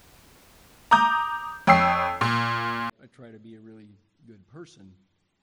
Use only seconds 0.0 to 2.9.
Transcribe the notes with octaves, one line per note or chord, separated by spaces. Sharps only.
A#5 D6 D#6 G6
F2 C#5 G5 D#6 E6 C7
A#2